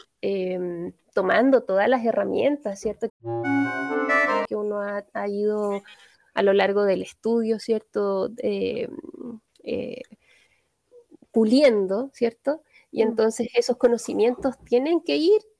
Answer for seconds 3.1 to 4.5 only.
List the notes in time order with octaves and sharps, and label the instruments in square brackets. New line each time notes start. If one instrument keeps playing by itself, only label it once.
[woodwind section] A#2
[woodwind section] C#4 [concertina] F#5
[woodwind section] C3 C5
C4 D4 A4
[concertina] D5 E5
[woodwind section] G#3 A#4 A#5 [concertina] C5